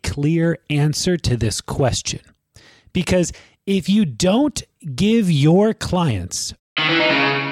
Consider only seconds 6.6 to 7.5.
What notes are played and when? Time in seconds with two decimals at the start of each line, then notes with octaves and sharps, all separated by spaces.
6.79 D#3
6.89 E3
7.00 D#4
7.10 C#3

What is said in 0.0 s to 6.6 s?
clear answer to this question. Because if you don't give your clients